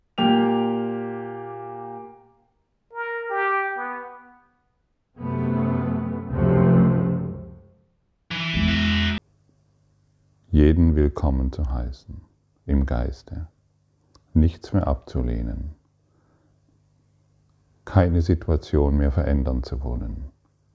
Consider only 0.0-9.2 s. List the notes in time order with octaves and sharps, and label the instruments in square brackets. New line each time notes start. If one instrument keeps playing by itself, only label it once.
[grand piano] A#2 A#3 G4 G5 F7
[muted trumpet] A#4
G4
B3
[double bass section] F#2 C3 A3 B3
F1 C#2 F#2 C3 F3 A3
[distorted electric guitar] E3
[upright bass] E2 G#3
[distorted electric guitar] F#4 E5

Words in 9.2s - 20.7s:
jeden willkommen zu heißen im Geiste, nichts mehr abzulehnen, keine Situation mehr verändern zu wollen,